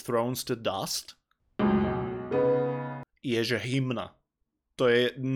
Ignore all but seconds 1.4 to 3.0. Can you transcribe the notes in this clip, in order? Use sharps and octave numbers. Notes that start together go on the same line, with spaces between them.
C#2 F#2 A2
B1
C#3 B3 D#4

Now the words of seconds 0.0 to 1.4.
Thrones to Dust